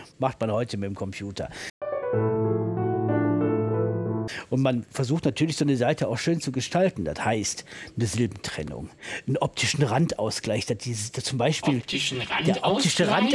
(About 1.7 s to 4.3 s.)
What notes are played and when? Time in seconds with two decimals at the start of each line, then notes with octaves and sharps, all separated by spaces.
1.82 D5
1.92 C#5
2.03 B4
2.13 A2 A4
2.29 A2
2.45 F3 G#4
2.61 F3
2.77 A2 F#4
2.93 A2
3.09 F3 D4
3.25 F3
3.41 A2 A4
3.58 A2
3.68 A4
3.73 F3 B4
3.89 F3
4.06 A2 A4